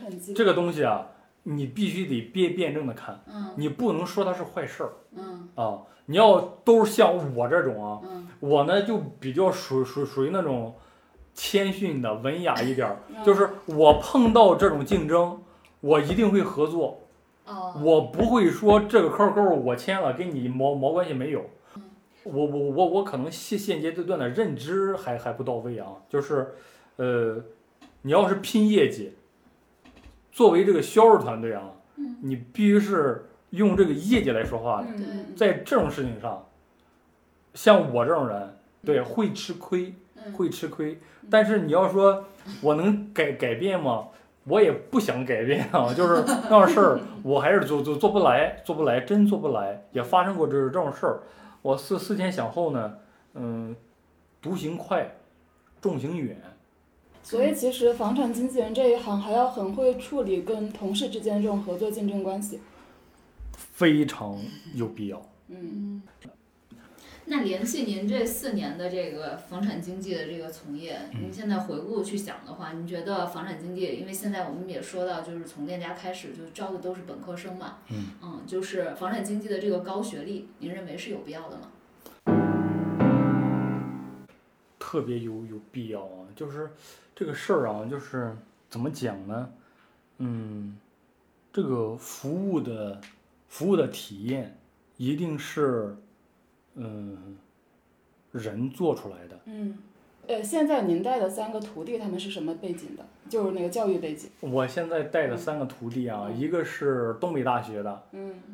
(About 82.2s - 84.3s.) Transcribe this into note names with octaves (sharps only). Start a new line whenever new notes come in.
A1 G#2 E3 G3
C#2 C3 D#3 G3 C4